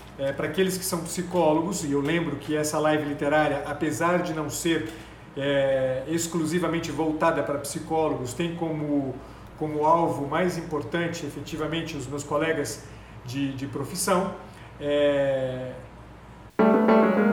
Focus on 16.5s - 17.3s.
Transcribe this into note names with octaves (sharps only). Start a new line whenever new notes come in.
G3 A3
A3 B3
G3 A3
F#3 G#3
G#3 A#3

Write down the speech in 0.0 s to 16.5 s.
É, para aqueles que são psicólogos, e eu lembro que essa live literária, apesar de não ser é, exclusivamente voltada para psicólogos, tem como, como alvo mais importante, efetivamente, os meus colegas de, de profissão. É,